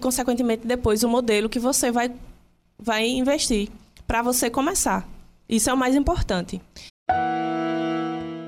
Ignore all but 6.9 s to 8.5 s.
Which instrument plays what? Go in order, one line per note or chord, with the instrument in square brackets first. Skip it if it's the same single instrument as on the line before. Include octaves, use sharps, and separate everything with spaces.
[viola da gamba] E3 A#3 E4 [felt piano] F#5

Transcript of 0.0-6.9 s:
consequentemente, depois o modelo que você vai, vai investir para você começar. Isso é o mais importante.